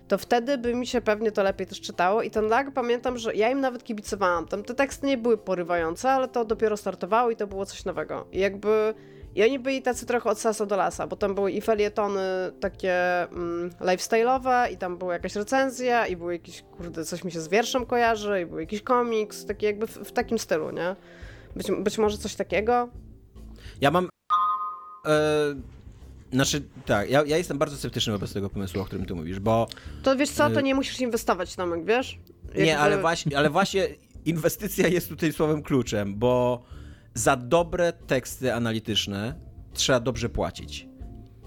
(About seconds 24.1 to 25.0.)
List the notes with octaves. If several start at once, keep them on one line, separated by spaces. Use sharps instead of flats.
C6 D#6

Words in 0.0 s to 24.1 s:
To wtedy by mi się pewnie to lepiej też czytało. I ten lag pamiętam, że ja im nawet kibicowałam. Tam te teksty nie były porywające, ale to dopiero startowało i to było coś nowego. I jakby i oni byli tacy trochę od sasa do lasa, bo tam były i felietony takie mm, lifestyle'owe, i tam była jakaś recenzja, i był jakiś, kurde, coś mi się z wierszem kojarzy, i był jakiś komiks, taki jakby w, w takim stylu, nie? Być, być może coś takiego. Ja mam...